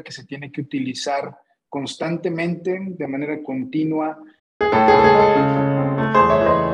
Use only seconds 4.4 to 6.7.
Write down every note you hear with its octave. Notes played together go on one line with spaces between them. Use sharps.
G#4
A2 A4
G#4
A2
A4
G#4
G#3 A4
C#3
C#3
C4
A3
G#4 C5
E2
C#5 E5
E3
C5 D#5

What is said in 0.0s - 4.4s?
que se tiene que utilizar constantemente, de manera continua,